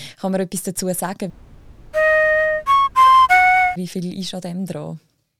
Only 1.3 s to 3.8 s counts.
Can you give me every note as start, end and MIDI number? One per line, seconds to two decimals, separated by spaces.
1.94 2.57 75
2.67 2.86 85
2.96 3.25 84
3.30 3.68 78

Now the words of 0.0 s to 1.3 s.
Kann man etwas dazu sagen?